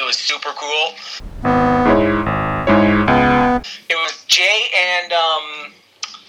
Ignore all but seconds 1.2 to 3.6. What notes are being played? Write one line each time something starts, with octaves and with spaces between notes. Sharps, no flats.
G#1 B3
G#2 G#3 E4 C#5
G#1
G#2 G#3 E4 C#5
C#2 B3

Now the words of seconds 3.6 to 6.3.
It was Jay and um